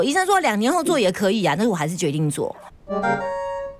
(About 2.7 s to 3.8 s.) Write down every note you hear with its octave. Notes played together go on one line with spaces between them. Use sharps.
G3 G#3 D5
C#3 G3 A#3 A#4 F5 G5
C#5 A#5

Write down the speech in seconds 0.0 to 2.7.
医生说两年后做也可以啊，但是我还是决定做。